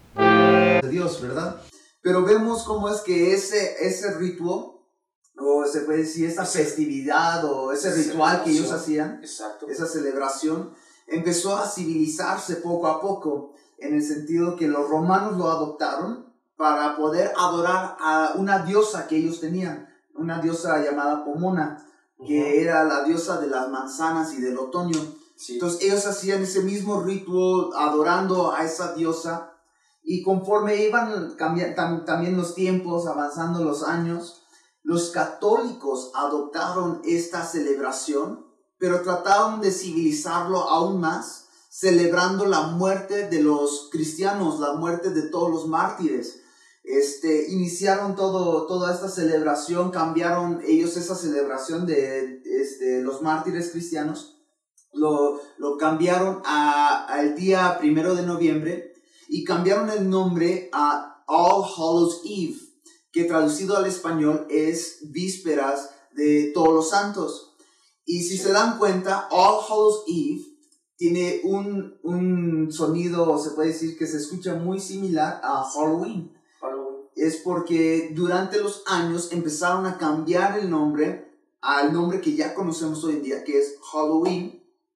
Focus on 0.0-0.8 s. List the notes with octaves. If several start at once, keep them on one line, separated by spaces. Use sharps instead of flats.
A2 F3 G4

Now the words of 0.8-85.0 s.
de Dios, ¿verdad? Pero vemos cómo es que ese, ese ritual, o se puede decir esa festividad o ese ritual que ellos hacían, esa celebración, empezó a civilizarse poco a poco, en el sentido que los romanos lo adoptaron para poder adorar a una diosa que ellos tenían, una diosa llamada Pomona, que era la diosa de las manzanas y del otoño. Entonces ellos hacían ese mismo ritual adorando a esa diosa y conforme iban cambiando también los tiempos, avanzando los años, los católicos adoptaron esta celebración, pero trataron de civilizarlo aún más, celebrando la muerte de los cristianos, la muerte de todos los mártires. Este, iniciaron todo, toda esta celebración, cambiaron ellos esa celebración de este, los mártires cristianos, lo, lo cambiaron al día primero de noviembre y cambiaron el nombre a All Hallows Eve que traducido al español es vísperas de todos los santos. Y si se dan cuenta, All Hallows Eve tiene un, un sonido, se puede decir que se escucha muy similar a Halloween. Es porque durante los años empezaron a cambiar el nombre al nombre que ya conocemos hoy en día, que es Halloween,